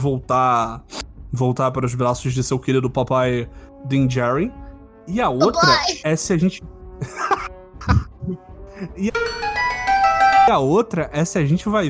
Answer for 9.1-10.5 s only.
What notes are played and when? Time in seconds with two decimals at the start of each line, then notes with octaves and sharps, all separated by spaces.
9.15 A#4
9.26 F#6
9.42 G#5
9.56 B5
9.70 F#5
9.87 G5
10.04 E5
10.20 G5
10.32 G4